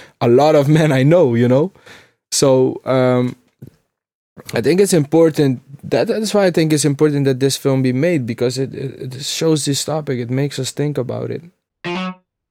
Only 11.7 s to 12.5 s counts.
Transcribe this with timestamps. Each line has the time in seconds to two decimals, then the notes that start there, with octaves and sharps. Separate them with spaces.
11.86 F3
11.95 F#3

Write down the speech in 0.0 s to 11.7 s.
a lot of men I know, you know. So um, I think it's important that that's why I think it's important that this film be made because it it, it shows this topic, it makes us think about it,